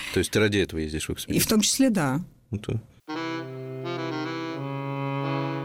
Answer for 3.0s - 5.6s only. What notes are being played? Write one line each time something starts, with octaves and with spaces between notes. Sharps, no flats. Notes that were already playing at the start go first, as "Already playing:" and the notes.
D#3
C3 E3
F3
E3
D#3
E3
C#3
E3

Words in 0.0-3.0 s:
То есть ты ради этого ездишь в экспедицию? И в том числе, да. Это,